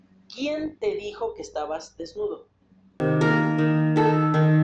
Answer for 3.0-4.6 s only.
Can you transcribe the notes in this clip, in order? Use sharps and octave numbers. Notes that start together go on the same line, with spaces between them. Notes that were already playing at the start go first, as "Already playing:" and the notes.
Already playing: C3 D#3
A#3 A#4
D#3
D#3 A4
D#3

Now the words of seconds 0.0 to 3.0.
¿Quién te dijo que estabas desnudo?